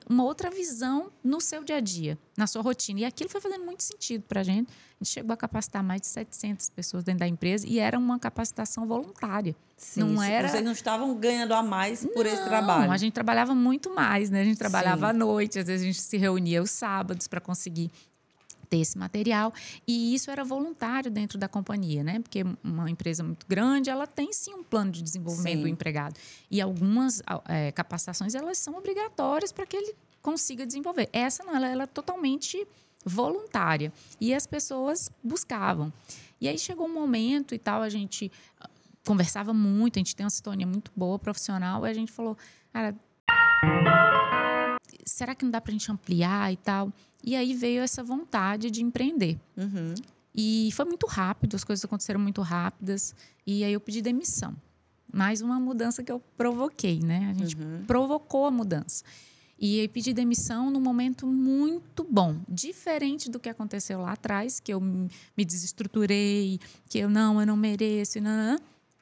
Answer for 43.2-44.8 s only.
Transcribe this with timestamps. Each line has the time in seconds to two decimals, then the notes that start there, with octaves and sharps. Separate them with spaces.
43.29 A#5 F6
43.63 D#3 F3
43.86 A4 E5 C6 E6 F6
44.12 C#5 C6
44.32 B3 D#4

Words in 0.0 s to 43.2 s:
uma outra visão no seu dia a dia, na sua rotina. E aquilo foi fazendo muito sentido para a gente. A gente chegou a capacitar mais de 700 pessoas dentro da empresa e era uma capacitação voluntária. Sim, não era... Vocês não estavam ganhando a mais por não, esse trabalho? a gente trabalhava muito mais, né? A gente trabalhava Sim. à noite, às vezes a gente se reunia os sábados para conseguir ter esse material e isso era voluntário dentro da companhia, né? Porque uma empresa muito grande, ela tem sim um plano de desenvolvimento sim. do empregado e algumas é, capacitações elas são obrigatórias para que ele consiga desenvolver. Essa não, ela, ela é totalmente voluntária e as pessoas buscavam. E aí chegou um momento e tal, a gente ah, conversava muito, a gente tem uma sintonia muito boa profissional e a gente falou, cara,